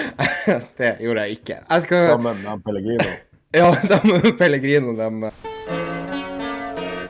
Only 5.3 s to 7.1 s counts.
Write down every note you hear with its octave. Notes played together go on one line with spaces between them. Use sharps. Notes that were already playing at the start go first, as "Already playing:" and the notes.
A4
G#2 E3 C#4
F#3 C#4
A3 A#3
F2 D#4 A#4